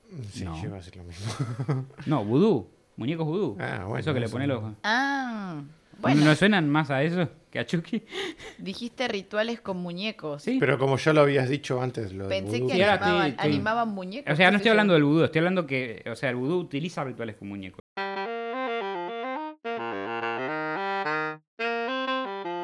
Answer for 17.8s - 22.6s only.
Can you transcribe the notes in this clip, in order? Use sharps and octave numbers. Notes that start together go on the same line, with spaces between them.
G3
G3
A#3
C4
A#3
G3
F3
A#3
C4
D#4
A#3
A#2
G2
A#2
A#2
C3
D#3
G3
D#3
A#3
C4
C4
G3
F3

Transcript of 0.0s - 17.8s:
Sí, No. yo iba a decir lo mismo. No, vudú. Muñecos vudú. Ah, bueno, eso que le pone los... Ah, bueno. ¿No suenan más a eso que a Chucky? Dijiste rituales con muñecos. Sí. Pero como ya lo habías dicho antes, lo Pensé que animaban, animaban muñecos. O sea, no estoy hablando del vudú, estoy hablando que... O sea, el vudú utiliza rituales con muñecos.